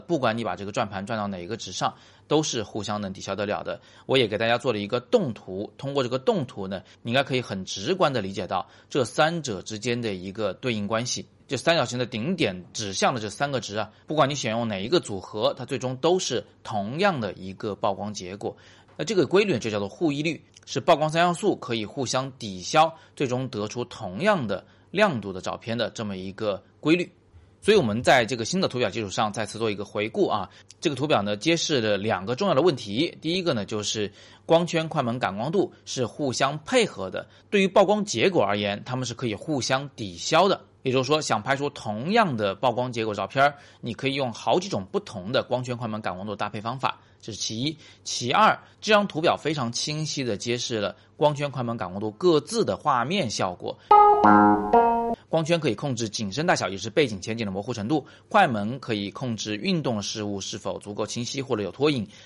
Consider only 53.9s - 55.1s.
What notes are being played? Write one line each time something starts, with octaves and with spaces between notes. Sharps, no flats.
G#4
G#2
A#3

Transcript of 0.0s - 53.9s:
不管你把这个转盘转到哪一个值上，都是互相能抵消得了的。我也给大家做了一个动图，通过这个动图呢，你应该可以很直观的理解到这三者之间的一个对应关系。这三角形的顶点指向的这三个值啊，不管你选用哪一个组合，它最终都是同样的一个曝光结果。那这个规律就叫做互异律，是曝光三要素可以互相抵消，最终得出同样的亮度的照片的这么一个规律。所以，我们在这个新的图表基础上再次做一个回顾啊。这个图表呢，揭示了两个重要的问题。第一个呢，就是光圈、快门、感光度是互相配合的，对于曝光结果而言，它们是可以互相抵消的。也就是说，想拍出同样的曝光结果照片你可以用好几种不同的光圈、快门、感光度搭配方法，这是其一。其二，这张图表非常清晰地揭示了光圈、快门、感光度各自的画面效果。